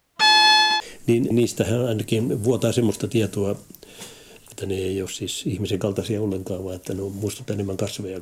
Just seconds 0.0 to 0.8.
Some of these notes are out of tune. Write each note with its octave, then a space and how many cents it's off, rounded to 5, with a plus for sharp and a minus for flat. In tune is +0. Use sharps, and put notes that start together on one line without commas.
F4 -40 A5 -40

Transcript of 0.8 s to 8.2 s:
niin niistähän ainakin vuotaa semmoista tietoa, että ne ei ole siis ihmisen kaltaisia ollenkaan, vaan että ne on muistuttaa enemmän kasveja,